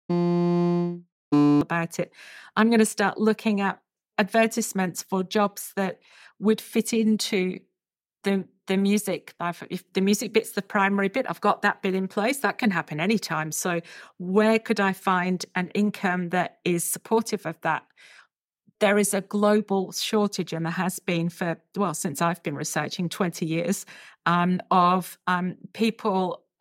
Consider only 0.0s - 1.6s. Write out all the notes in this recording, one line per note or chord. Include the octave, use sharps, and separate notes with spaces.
F3
D3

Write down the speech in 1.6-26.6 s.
about it? I'm going to start looking at advertisements for jobs that would fit into the the music if the music bit's the primary bit i've got that bit in place that can happen anytime. So where could i find an income that is supportive of that? There is a global shortage and there has been for well since i've been researching 20 years um, of um, people